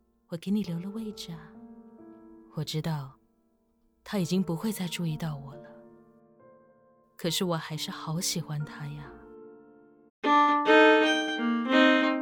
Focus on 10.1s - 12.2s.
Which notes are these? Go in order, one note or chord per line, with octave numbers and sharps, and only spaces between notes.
D4
D#4 A4
G5
A#3
C4 D#4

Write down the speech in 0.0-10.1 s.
：“我给你留了位置啊。”我知道，他已经不会再注意到我了。可是我还是好喜欢他呀。